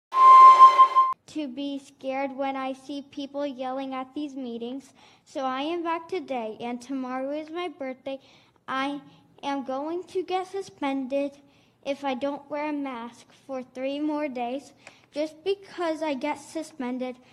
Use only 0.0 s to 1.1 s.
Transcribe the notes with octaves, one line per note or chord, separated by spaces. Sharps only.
C6